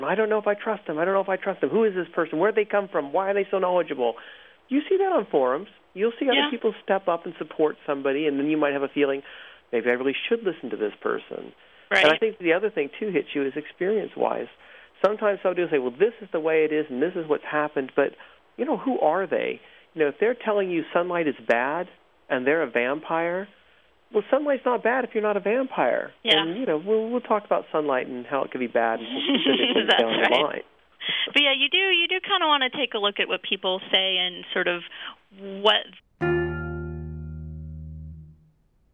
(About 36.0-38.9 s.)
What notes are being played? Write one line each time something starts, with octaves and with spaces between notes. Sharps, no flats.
D#2 F4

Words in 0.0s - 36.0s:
"I don't know if I trust them. I don't know if I trust them. Who is this person? Where'd they come from? Why are they so knowledgeable?" You see that on forums. You'll see other Yeah. people step up and support somebody, and then you might have a feeling, maybe I really should listen to this person. Right. And I think the other thing too hits you is experience wise. Sometimes somebody will say, "Well, this is the way it is, and this is what's happened," but you know, who are they? You know, if they're telling you sunlight is bad and they're a vampire, well, sunlight's not bad if you're not a vampire. Yeah. And you know, we'll we'll talk about sunlight and how it could be bad specifically That's down the line. But yeah, you do you do kind of want to take a look at what people say and sort of what